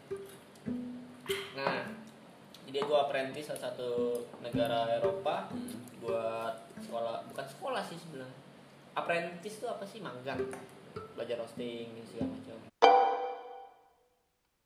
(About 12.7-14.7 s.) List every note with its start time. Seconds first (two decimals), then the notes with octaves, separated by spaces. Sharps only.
12.82 B4 F#5 G5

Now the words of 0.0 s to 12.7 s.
jadi gue apprentice salah satu negara Eropa Hmm. buat sekolah, bukan sekolah sih sebenarnya. Apprentice itu apa sih magang, belajar roasting segala macam.